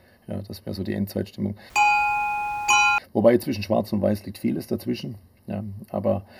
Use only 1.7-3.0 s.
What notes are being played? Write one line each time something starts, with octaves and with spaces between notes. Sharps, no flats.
G#5 C6 F6 D#7
G#5 C6 F6 D#7